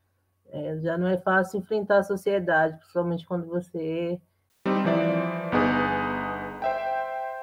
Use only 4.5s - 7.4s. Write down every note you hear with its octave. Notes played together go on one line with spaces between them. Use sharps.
G3 C4 D#4
E3 F3 C5 D5 E5
G1 B3 D#4 G#4 G#5
C5 E5 G5